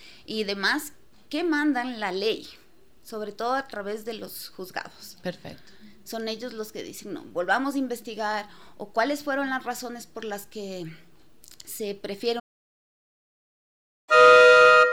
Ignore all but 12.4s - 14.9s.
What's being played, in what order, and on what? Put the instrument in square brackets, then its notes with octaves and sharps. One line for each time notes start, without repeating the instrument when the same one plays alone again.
[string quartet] B4 [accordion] D#5 D#6 F6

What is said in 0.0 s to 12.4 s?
y demás que mandan la ley, sobre todo a través de los juzgados. Perfecto. Son ellos los que dicen, no, volvamos a investigar o cuáles fueron las razones por las que se prefiere